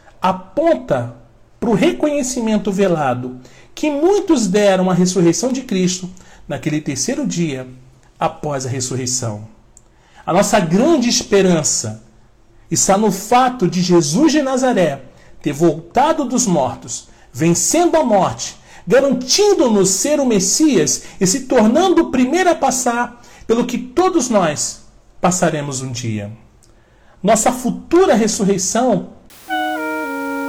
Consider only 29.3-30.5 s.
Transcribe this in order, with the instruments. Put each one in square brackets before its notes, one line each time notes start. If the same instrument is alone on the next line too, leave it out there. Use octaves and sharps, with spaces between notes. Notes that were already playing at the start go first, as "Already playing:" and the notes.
[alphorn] D#4 [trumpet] F#5
[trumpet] A#4
[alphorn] C#4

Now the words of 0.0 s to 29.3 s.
aponta para o reconhecimento velado que muitos deram à ressurreição de Cristo naquele terceiro dia após a ressurreição. A nossa grande esperança está no fato de Jesus de Nazaré ter voltado dos mortos, vencendo a morte garantindo-nos ser o Messias e se tornando o primeiro a passar pelo que todos nós passaremos um dia. Nossa futura ressurreição